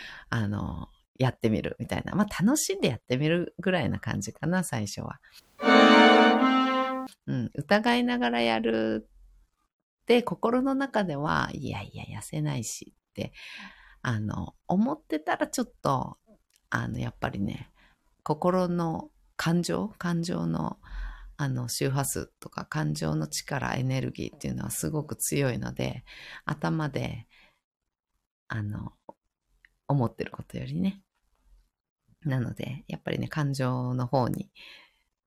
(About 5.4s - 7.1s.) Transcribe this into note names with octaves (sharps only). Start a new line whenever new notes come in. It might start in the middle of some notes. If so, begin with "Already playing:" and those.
A3 A#3 C4 D#4 D5 F#5
C4